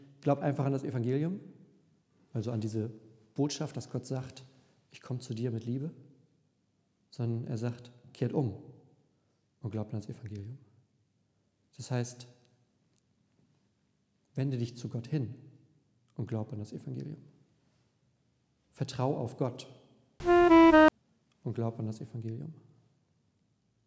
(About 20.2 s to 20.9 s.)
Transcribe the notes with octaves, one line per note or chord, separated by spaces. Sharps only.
F4
E4
D#4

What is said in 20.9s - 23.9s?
und glaub an das Evangelium.